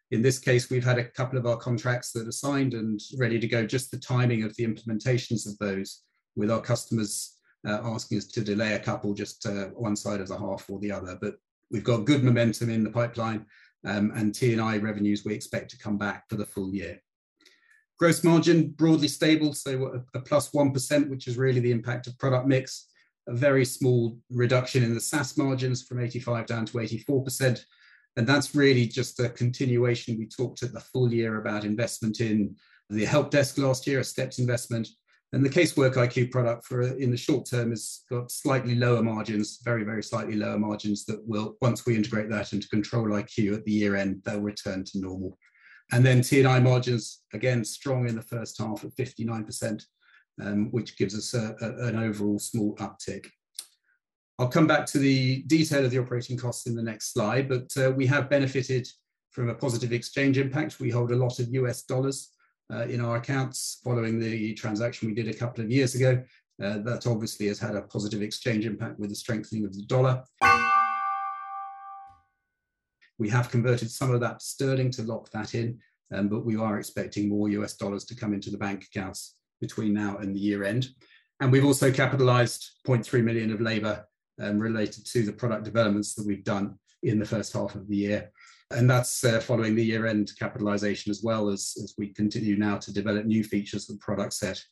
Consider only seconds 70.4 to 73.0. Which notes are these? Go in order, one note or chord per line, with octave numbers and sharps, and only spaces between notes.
G5 C#6 D6 F#6 C7 E7